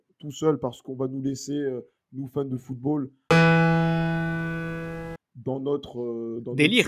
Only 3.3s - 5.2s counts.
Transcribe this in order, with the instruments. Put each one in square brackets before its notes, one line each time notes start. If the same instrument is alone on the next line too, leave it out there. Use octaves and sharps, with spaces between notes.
[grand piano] E3